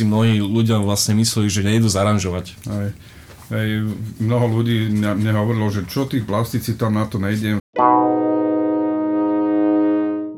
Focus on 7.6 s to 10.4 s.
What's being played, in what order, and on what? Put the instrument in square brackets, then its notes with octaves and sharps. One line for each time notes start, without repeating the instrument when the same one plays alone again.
[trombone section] G#2 D#4 [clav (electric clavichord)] B2 B4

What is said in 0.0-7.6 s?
mnohí ľudia vlastne mysleli, že nejdu zaranžovať. Aj. Hej, mnoho ľudí mne hovorilo, že čo tí plastici tam na to nejdem